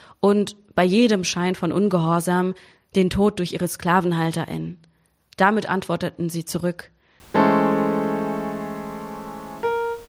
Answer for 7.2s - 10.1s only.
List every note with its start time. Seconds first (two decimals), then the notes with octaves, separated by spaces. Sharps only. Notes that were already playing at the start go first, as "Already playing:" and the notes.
7.34 E3 G#3 A3 C#4 A4 C5
9.63 A#4